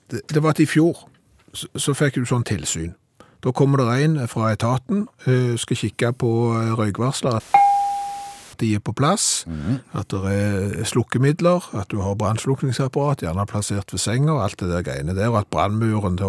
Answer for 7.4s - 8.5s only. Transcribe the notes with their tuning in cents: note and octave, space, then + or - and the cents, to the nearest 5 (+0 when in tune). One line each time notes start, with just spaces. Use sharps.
G5 +45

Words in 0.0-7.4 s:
det, det var at i fjor, så, så fikk du sånn tilsyn. Da kommer det en fra etaten, eh, skal kikke på eh, røykvarsler,